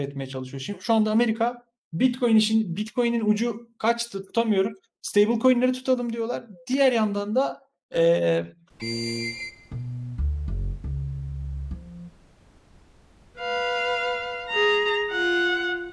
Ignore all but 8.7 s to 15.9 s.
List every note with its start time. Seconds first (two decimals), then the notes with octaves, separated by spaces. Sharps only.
8.82 A#2 C7 D7
9.71 B2
10.18 D2
10.48 F#1
10.84 C#2
11.71 F3
13.39 B4 F5
14.49 G#4 A#5
15.11 F4 F#5